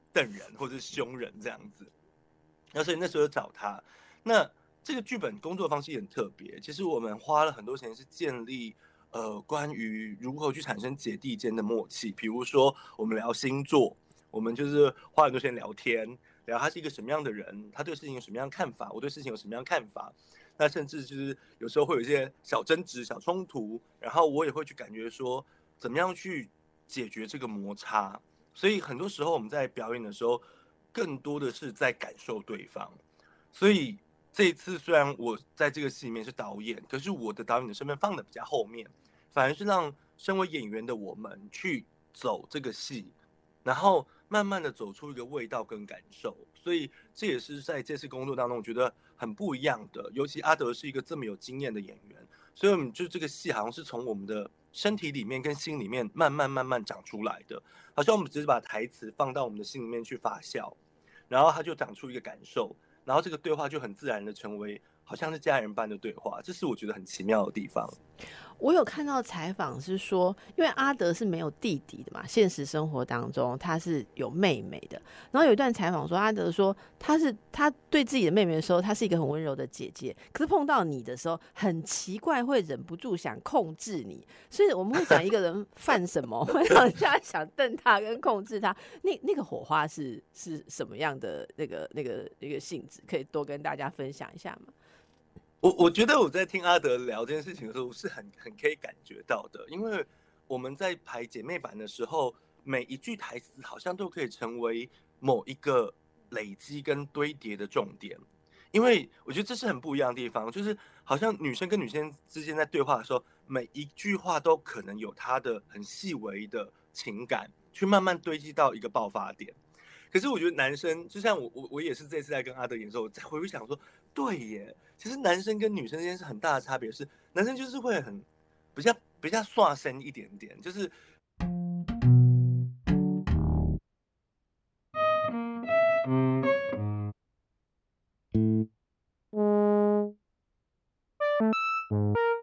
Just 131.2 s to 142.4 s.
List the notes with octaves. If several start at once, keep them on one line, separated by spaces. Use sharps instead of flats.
F3
A#3
B2 F3
D3 F#3
D1 D#2
D#5
A#3
E5
C3
C#5
G#2
A2
G#3
D5
A3
E6
G#2
A#4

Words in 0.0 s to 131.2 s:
瞪人或者是凶人这样子。那所以那时候找他。那这个剧本工作方式也很特别。其实我们花了很多钱，是建立呃关于如何去产生姐弟间的默契。比如说，我们聊星座，我们就是花很多时间聊天，聊他是一个什么样的人，他对事情有什么样看法，我对事情有什么样看法。那甚至就是有时候会有一些小争执、小冲突，然后我也会去感觉说，怎么样去解决这个摩擦。所以很多时候我们在表演的时候，更多的是在感受对方。所以。这一次虽然我在这个戏里面是导演，可是我的导演的身份放的比较后面，反而是让身为演员的我们去走这个戏，然后慢慢的走出一个味道跟感受。所以这也是在这次工作当中，我觉得很不一样的。尤其阿德是一个这么有经验的演员，所以我们就这个戏好像是从我们的身体里面跟心里面慢慢慢慢长出来的，好像我们只是把台词放到我们的心里面去发酵，然后它就长出一个感受。然后这个对话就很自然的成为好像是家人般的对话，这是我觉得很奇妙的地方。我有看到采访是说，因为阿德是没有弟弟的嘛，现实生活当中他是有妹妹的。然后有一段采访说，阿德说他是他对自己的妹妹的时候，他是一个很温柔的姐姐，可是碰到你的时候，很奇怪会忍不住想控制你。所以我们会讲一个人犯什么， 会让人家想瞪他跟控制他。那那个火花是是什么样的那个那个一个性质，可以多跟大家分享一下吗？我我觉得我在听阿德聊这件事情的时候，是很很可以感觉到的，因为我们在排姐妹版的时候，每一句台词好像都可以成为某一个累积跟堆叠的重点，因为我觉得这是很不一样的地方，就是好像女生跟女生之间在对话的时候，每一句话都可能有她的很细微的情感，去慢慢堆积到一个爆发点。可是我觉得男生，就像我我我也是这次在跟阿德演的时候，再回想说，对耶，其实男生跟女生之间是很大的差别，是男生就是会很比较比较刷身一点点，就是